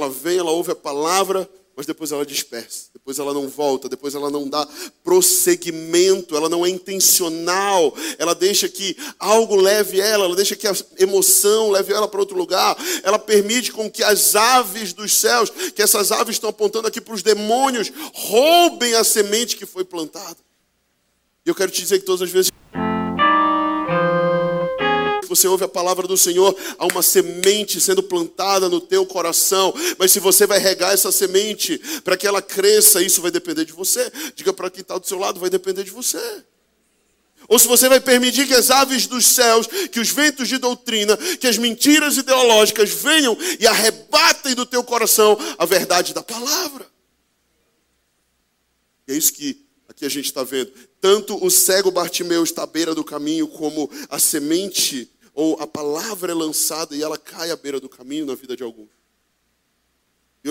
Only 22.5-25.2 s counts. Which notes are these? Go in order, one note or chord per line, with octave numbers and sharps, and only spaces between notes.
F2 A3
G3 D#4 E4 D5
E3 F3 C5
E2 C#4 G#4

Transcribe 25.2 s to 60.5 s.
que você ouve a palavra do Senhor, há uma semente sendo plantada no teu coração. Mas se você vai regar essa semente para que ela cresça, isso vai depender de você. Diga para quem está do seu lado, vai depender de você. Ou se você vai permitir que as aves dos céus, que os ventos de doutrina, que as mentiras ideológicas venham e arrebatem do teu coração a verdade da palavra. E é isso que aqui a gente está vendo. Tanto o cego Bartimeu está à beira do caminho, como a semente ou a palavra é lançada e ela cai à beira do caminho na vida de algum. E